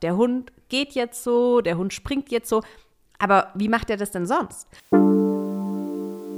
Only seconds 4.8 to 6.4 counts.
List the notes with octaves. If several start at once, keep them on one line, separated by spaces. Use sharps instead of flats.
G3 D4 F4 A4